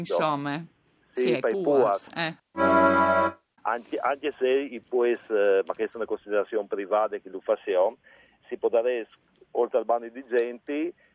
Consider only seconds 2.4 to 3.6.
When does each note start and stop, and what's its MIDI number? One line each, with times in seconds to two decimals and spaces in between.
2.57 3.27 42
2.57 3.27 55
2.57 3.27 61
2.57 3.27 64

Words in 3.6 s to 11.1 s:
anche, anche, se i PUES, eh, ma questa è una considerazione privata che lo facciamo, si può dare oltre al bando di gente